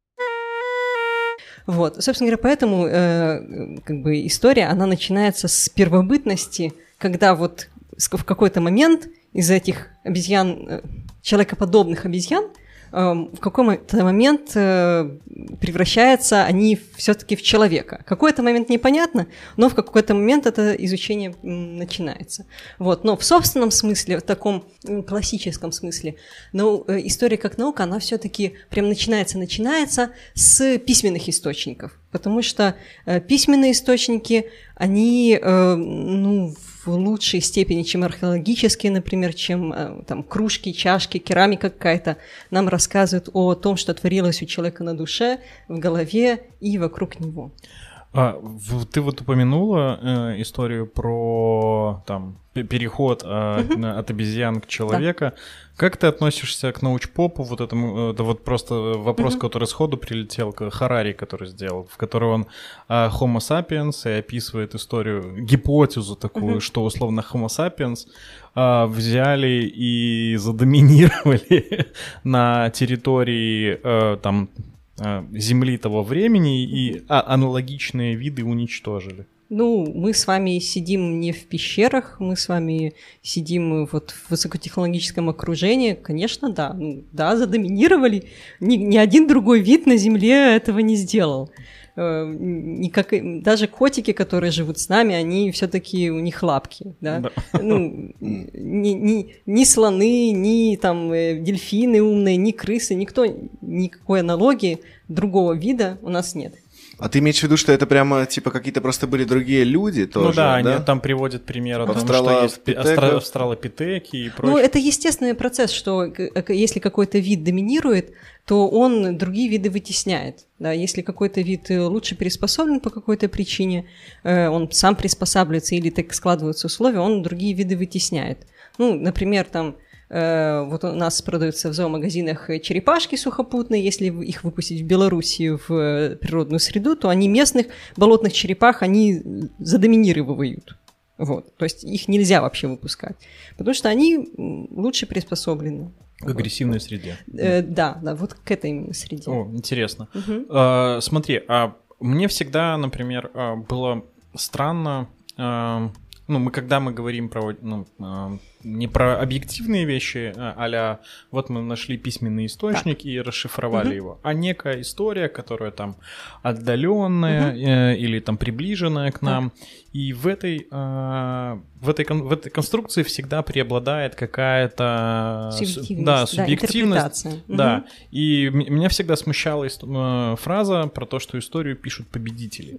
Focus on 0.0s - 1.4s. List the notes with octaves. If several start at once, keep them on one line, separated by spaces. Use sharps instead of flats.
B4
A#4
B4
A#4